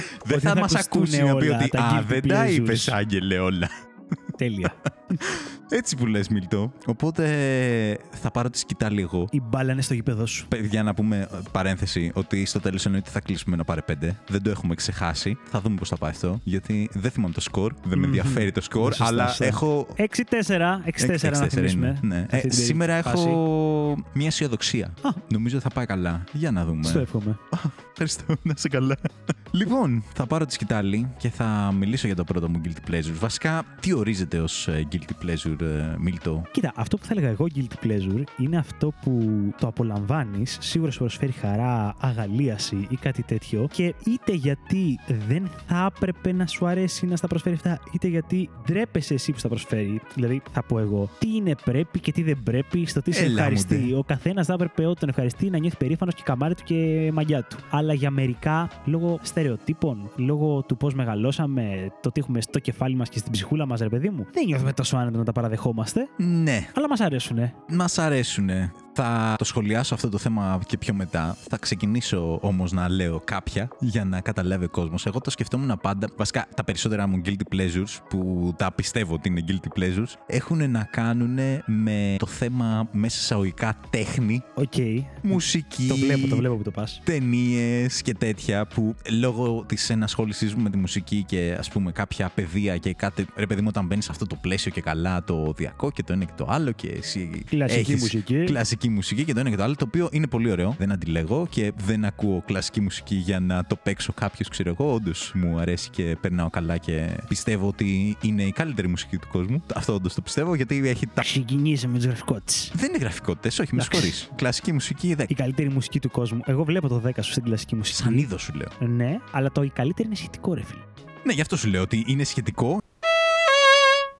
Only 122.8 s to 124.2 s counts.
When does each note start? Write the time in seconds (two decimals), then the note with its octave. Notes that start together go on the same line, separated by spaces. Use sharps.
123.04 E5
123.48 C#5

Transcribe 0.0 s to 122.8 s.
δεν θα θα, μας ακουστούν ακούσει να πει όλα ότι τα «Α, guilty δεν τα pleasures». είπες Άγγελε όλα». Τέλεια. Έτσι που λες Μίλτο. Οπότε θα πάρω τη σκητάλη εγώ. η μπάλα είναι στο γήπεδο σου. Για να πούμε ε, παρένθεση ότι στο τέλος εννοείται θα κλείσουμε να πάρε 5. Δεν το έχουμε ξεχάσει. Θα δούμε πώς θα πάει αυτό. Γιατί δεν θυμάμαι το σκορ. Δεν με Μμμ. ενδιαφέρει το σκορ. Σωστά, αλλά σωστά. έχω. 6-4. 6-4 να 6-4 θυμίσουμε. είναι. Ναι. αυτή Ε, την σήμερα φάση. έχω μια αισιοδοξία. Α. Νομίζω ότι θα πάει καλά. Για να δούμε. Στο εύχομαι. Α, Ευχαριστώ. Να είσαι καλά. λοιπόν, θα πάρω τη σκητάλη και θα μιλήσω για το πρώτο μου guilty pleasure. Βασικά, τι ορίζεται ως guilty pleasure, ε, Μίλτο. Κοίτα, αυτό που θα έλεγα εγώ guilty pleasure είναι αυτό που το απολαμβάνεις, σίγουρα σου προσφέρει χαρά, αγαλίαση ή κάτι τέτοιο και είτε γιατί δεν θα έπρεπε να σου αρέσει να στα προσφέρει αυτά, είτε γιατί ντρέπεσαι εσύ που στα προσφέρει. Δηλαδή, θα πω εγώ, τι είναι πρέπει και τι δεν πρέπει, στο τι σε Έλα μου, ευχαριστεί. ντε. Ο καθένας θα έπρεπε όταν τον ευχαριστεί να νιώθει περήφανος και καμάρι του και μαγιά του. Αλλά για μερικά, λόγω στερεοτύπων, λόγω του πώς μεγαλώσαμε, το τι έχουμε στο κεφάλι μας και στην ψυχούλα μας, ρε παιδί μου, δεν νιώθουμε τόσο άνετο να τα παραδεχόμαστε. Ναι, Αλλά μας αρέσουνε. Μας αρέσουνε. Θα το σχολιάσω αυτό το θέμα και πιο μετά. Θα ξεκινήσω όμως να λέω κάποια για να καταλάβει ο κόσμος. Εγώ το σκεφτόμουν πάντα. Βασικά, τα περισσότερα μου guilty pleasures, που τα πιστεύω ότι είναι guilty pleasures, έχουν να κάνουν με το θέμα μέσα εισαγωγικά τέχνη, Οκ. μουσική. Το βλέπω, το βλέπω που το πας. Ταινίες και τέτοια που λόγω της ενασχόλησής μου με τη μουσική και ας πούμε κάποια παιδεία και κάτι. Ρε παιδί μου, όταν μπαίνεις σε αυτό το πλαίσιο και καλά ωδειακό και το ένα και το άλλο και εσύ. Κλασική έχεις μουσική. Κλασική μουσική και το ένα και το άλλο, το οποίο είναι πολύ ωραίο. Δεν αντιλέγω και δεν ακούω κλασική μουσική για να το παίξω κάποιος, ξέρω εγώ. Όντως μου αρέσει και περνάω καλά και πιστεύω ότι είναι η καλύτερη μουσική του κόσμου. Αυτό όντως το πιστεύω γιατί έχει τα. Ξεκινήσε με του γραφικότητες. Δεν είναι γραφικότητες, όχι, με Εντάξει. συγχωρείς. Κλασική μουσική 10. Η καλύτερη μουσική του κόσμου. Εγώ βλέπω το 10 σου στην κλασική μουσική. Σαν είδος σου λέω. Ναι, αλλά το η καλύτερη είναι σχετικό, ρε φίλε. Ναι, γι' αυτό σου λέω ότι είναι σχετικό.